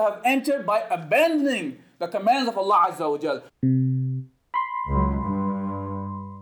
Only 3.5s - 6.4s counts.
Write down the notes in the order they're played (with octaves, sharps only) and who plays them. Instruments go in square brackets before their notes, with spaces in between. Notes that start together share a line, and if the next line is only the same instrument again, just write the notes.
[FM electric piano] C3
B5 C6
[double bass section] C#2 F#3
G2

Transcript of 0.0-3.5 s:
have entered by abandoning the commands of Allah Azza wa